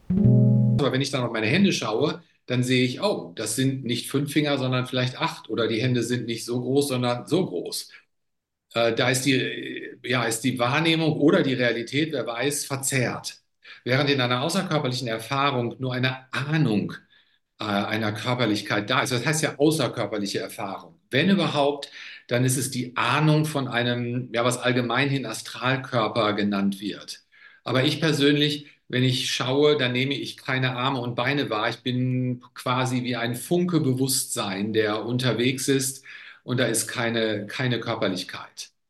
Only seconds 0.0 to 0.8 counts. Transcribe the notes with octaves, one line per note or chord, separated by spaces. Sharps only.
F#3
G#3
B2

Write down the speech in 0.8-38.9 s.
Aber wenn ich dann auf meine Hände schaue, dann sehe ich, oh, das sind nicht fünf Finger, sondern vielleicht acht. Oder die Hände sind nicht so groß, sondern so groß. Äh, da ist die, ja, ist die Wahrnehmung oder die Realität, wer weiß, verzerrt. Während in einer außerkörperlichen Erfahrung nur eine Ahnung äh, einer Körperlichkeit da ist. Das heißt ja außerkörperliche Erfahrung. Wenn überhaupt, dann ist es die Ahnung von einem, ja, was allgemeinhin Astralkörper genannt wird. Aber ich persönlich, wenn ich schaue, dann nehme ich keine Arme und Beine wahr. Ich bin quasi wie ein Funke Bewusstsein, der unterwegs ist und da ist keine, keine Körperlichkeit.